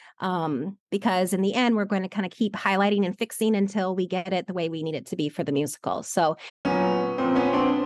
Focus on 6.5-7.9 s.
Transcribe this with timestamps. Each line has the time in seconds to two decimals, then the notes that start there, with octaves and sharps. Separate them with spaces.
6.65 A#2 F#3 B3 C#4
7.18 A#2 F3 C4
7.35 B3 C#4
7.53 C4 D4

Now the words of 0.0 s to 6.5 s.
um, because in the end we're going to kind of keep highlighting and fixing until we get it the way we need it to be for the musical so